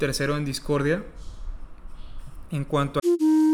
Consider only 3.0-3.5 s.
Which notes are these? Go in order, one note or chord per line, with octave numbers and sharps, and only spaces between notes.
F4
D#4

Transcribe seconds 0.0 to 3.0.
tercero en discordia. En cuanto